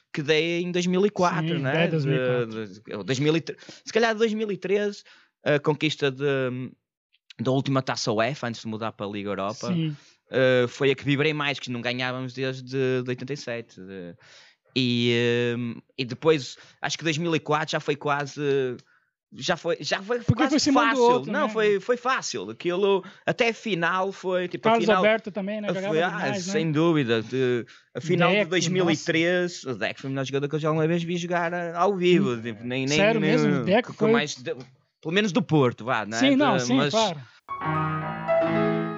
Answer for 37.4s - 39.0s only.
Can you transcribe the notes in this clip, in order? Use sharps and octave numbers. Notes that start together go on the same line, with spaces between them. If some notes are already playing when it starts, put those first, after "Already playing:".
C#6
F#2 D#3
D#6
A1
E5
E3
A2
G#4